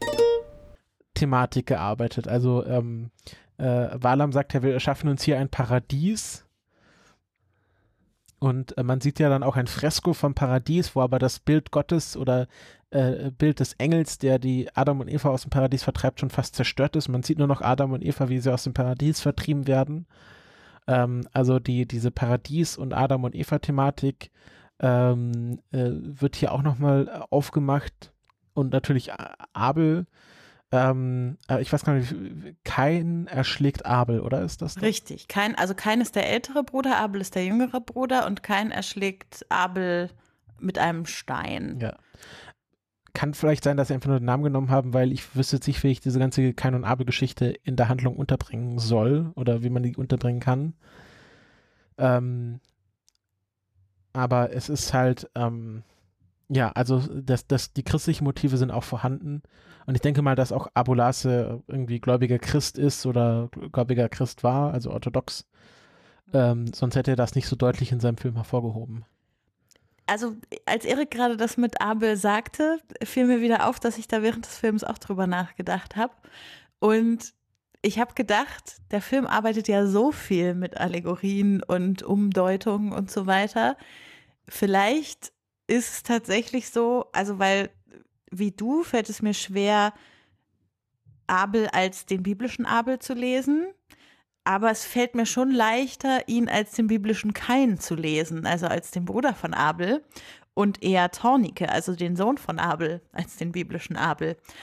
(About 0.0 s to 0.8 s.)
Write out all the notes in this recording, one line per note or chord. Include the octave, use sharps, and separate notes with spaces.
A#5
D5
A5
A#4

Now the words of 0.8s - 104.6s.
Thematik gearbeitet. Also ähm, äh, Walam sagt ja, wir erschaffen uns hier ein Paradies. Und äh, man sieht ja dann auch ein Fresko vom Paradies, wo aber das Bild Gottes oder äh, Bild des Engels, der die Adam und Eva aus dem Paradies vertreibt, schon fast zerstört ist. Man sieht nur noch Adam und Eva, wie sie aus dem Paradies vertrieben werden. Ähm, also die, diese Paradies- und Adam und Eva-Thematik ähm, äh, wird hier auch nochmal aufgemacht. Und natürlich Abel ähm, äh, ich weiß gar nicht, kein erschlägt Abel, oder ist das? das? Richtig, kein, also kein ist der ältere Bruder, Abel ist der jüngere Bruder und kein erschlägt Abel mit einem Stein. Ja. Kann vielleicht sein, dass sie einfach nur den Namen genommen haben, weil ich wüsste jetzt nicht, wie ich diese ganze Kain und Abel-Geschichte in der Handlung unterbringen soll oder wie man die unterbringen kann. Ähm, aber es ist halt, ähm, ja, also das, das, die christlichen Motive sind auch vorhanden. Und ich denke mal, dass auch Abulase irgendwie gläubiger Christ ist oder gläubiger Christ war, also orthodox. Ähm, sonst hätte er das nicht so deutlich in seinem Film hervorgehoben. Also, als Erik gerade das mit Abel sagte, fiel mir wieder auf, dass ich da während des Films auch drüber nachgedacht habe. Und ich habe gedacht, der Film arbeitet ja so viel mit Allegorien und Umdeutungen und so weiter. Vielleicht ist es tatsächlich so, also weil wie du fällt es mir schwer, Abel als den biblischen Abel zu lesen. aber es fällt mir schon leichter, ihn als den biblischen Kain zu lesen, also als den Bruder von Abel und eher Tornike, also den Sohn von Abel, als den biblischen Abel,